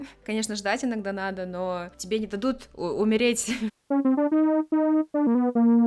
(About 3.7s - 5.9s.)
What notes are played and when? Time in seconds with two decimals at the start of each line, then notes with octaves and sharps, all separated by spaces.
3.90 C#4
4.05 C4
4.17 D4
4.32 D#4
4.72 D#4
5.14 D4
5.27 A#3
5.35 B3
5.55 A#3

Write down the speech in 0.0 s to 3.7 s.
конечно, ждать иногда надо, но тебе не дадут дадут умереть,